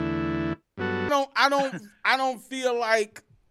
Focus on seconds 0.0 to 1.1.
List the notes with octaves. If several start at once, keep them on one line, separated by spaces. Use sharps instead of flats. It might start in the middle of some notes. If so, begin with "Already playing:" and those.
Already playing: E2 D3 A3 E4
G2 F#3 B3 F#4 A4